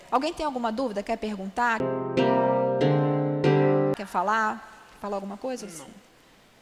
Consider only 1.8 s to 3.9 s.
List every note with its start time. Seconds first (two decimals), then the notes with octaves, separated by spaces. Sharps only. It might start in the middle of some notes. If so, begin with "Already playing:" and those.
Already playing: C3 F3 G#3 C4
2.17 C3 G3 A#3
2.81 D3 G#3 C4
3.44 D3 G3 C4 G4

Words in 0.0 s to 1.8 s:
Alguém tem alguma dúvida? Quer perguntar?